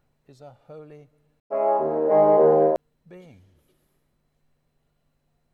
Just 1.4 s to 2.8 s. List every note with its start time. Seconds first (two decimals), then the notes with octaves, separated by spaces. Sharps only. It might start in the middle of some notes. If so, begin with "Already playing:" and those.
1.50 G#3 C#4 E4 G#4
1.79 D#2
2.08 D#3 G#3
2.37 D#2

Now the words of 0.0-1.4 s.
is a holy